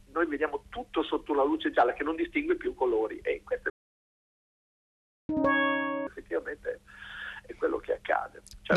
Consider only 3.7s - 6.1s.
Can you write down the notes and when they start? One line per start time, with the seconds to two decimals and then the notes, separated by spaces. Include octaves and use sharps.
5.29 D#4
5.37 C#4
5.44 C#5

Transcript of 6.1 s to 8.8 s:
effettivamente è quello che accade. Cioè